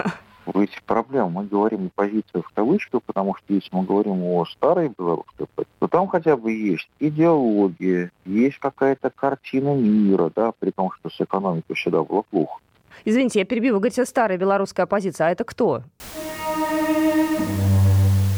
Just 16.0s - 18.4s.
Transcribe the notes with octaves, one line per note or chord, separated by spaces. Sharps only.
D#4
G2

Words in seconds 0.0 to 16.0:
Ведь проблема, мы говорим о позиции в кавычках, потому что если мы говорим о старой белорусской позиции, то там хотя бы есть идеология, есть какая-то картина мира, да, при том, что с экономикой всегда было плохо. Извините, я перебью, вы говорите, старая белорусская оппозиция, а это кто?